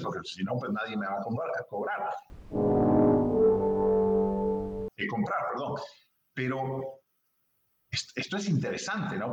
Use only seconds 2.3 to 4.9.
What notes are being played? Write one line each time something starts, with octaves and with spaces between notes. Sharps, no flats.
G#2 B2 D#3 G#3 A#3 D4
G2 A4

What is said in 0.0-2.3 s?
porque si no, pues nadie me va a comprar, a cobrar,